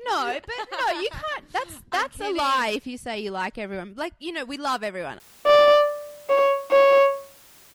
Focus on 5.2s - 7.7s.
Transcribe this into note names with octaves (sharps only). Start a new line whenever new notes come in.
D5
C#5
C#5